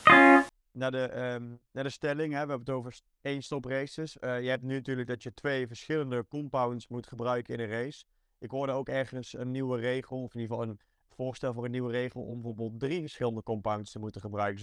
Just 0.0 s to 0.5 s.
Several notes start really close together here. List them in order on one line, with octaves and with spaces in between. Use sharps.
D#5 F4 C#4